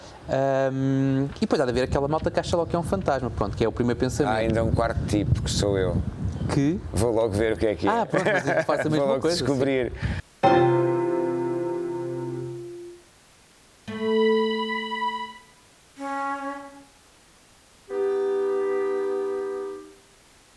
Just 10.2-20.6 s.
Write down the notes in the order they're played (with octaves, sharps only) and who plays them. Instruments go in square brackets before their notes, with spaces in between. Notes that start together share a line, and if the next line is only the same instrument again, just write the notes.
[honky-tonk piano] C3 E3 [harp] F4 C5 [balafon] C#5 G5
[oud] A3 [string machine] B5
[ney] C#4
[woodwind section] B3 D#4 G4